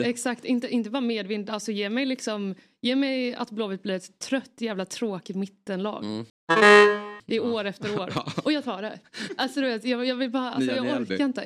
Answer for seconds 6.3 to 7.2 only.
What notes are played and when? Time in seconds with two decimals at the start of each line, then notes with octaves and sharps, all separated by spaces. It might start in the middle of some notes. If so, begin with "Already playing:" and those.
6.49 E3
6.56 A3
6.62 G#3